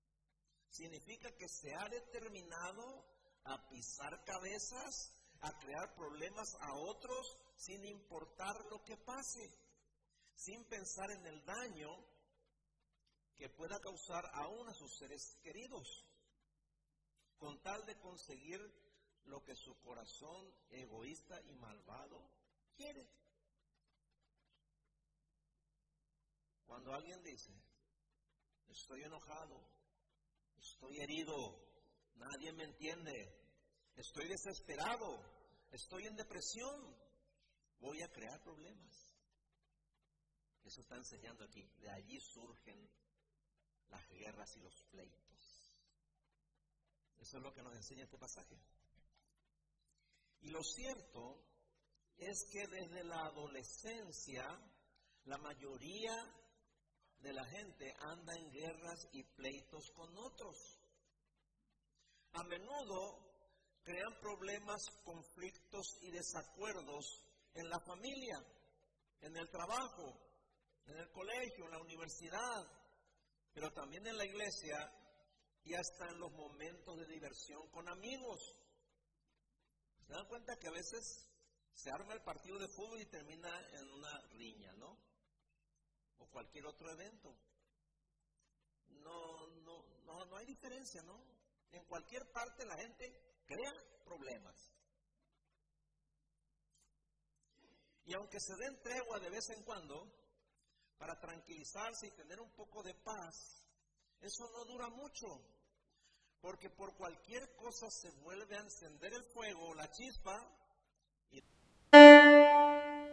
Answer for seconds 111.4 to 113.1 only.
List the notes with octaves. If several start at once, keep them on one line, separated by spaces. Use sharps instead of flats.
D4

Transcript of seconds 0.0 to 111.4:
Significa que se ha determinado a pisar cabezas, a crear problemas a otros sin importar lo que pase, sin pensar en el daño que pueda causar aún a sus seres queridos, con tal de conseguir lo que su corazón egoísta y malvado quiere. Cuando alguien dice, estoy enojado, estoy herido, nadie me entiende, estoy desesperado, estoy en depresión, voy a crear problemas. Eso está enseñando aquí. De allí surgen las guerras y los pleitos. Eso es lo que nos enseña este pasaje. Y lo cierto es que desde la adolescencia la mayoría de la gente anda en guerras y pleitos con otros. A menudo crean problemas, conflictos y desacuerdos en la familia, en el trabajo, en el colegio, en la universidad, pero también en la iglesia y hasta en los momentos de diversión con amigos. ¿Se dan cuenta que a veces se arma el partido de fútbol y termina en una riña, ¿no? O cualquier otro evento. No, no, no, no hay diferencia, ¿no? En cualquier parte la gente crea problemas. Y aunque se den tregua de vez en cuando, para tranquilizarse y tener un poco de paz, eso no dura mucho, porque por cualquier cosa se vuelve a encender el fuego, la chispa, y